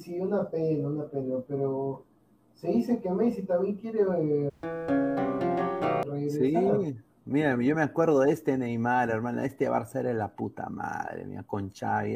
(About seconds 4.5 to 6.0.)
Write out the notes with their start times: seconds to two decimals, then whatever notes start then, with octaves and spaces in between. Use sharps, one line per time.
4.63 E3
4.88 C#3
5.17 C3 G3 F#4
5.41 F3
5.57 F#3 G4 C#5
5.82 B2 D#3 A3 A#3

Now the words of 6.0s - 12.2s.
regresar. Sí, mira, yo me acuerdo de este Neymar, hermano, este Barça era la puta madre, mira, con Xavi,